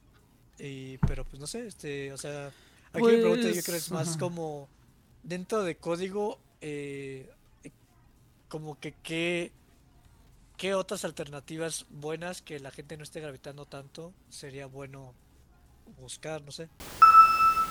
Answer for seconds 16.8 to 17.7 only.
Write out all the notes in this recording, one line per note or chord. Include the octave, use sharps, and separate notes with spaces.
E6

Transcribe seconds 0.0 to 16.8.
Y, pero pues no sé, este, o sea, aquí me pregunta yo creo es pues, más como dentro de código, eh, como que qué, qué otras alternativas buenas que la gente no esté gravitando tanto sería bueno buscar, no sé.